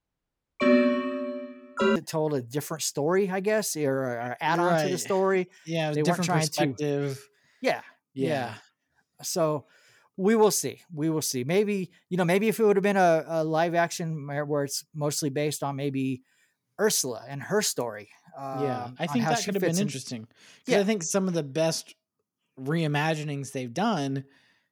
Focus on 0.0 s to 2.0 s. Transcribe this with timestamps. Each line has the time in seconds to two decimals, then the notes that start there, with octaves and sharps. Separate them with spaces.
0.60 B3 C4 F#4 D5 C#6 D7
1.77 A3 G4 C#5 B5 E6 F6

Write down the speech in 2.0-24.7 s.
it told a different story, I guess, or, or add on to the story. Yeah, They weren't different trying to- Yeah, Yeah. yeah. So we will see. We will see. Maybe you know, maybe if it would have been a, a live action where it's mostly based on maybe Ursula and her story. yeah, um, I think that could have been in- interesting. Yeah. I think some of the best reimaginings they've done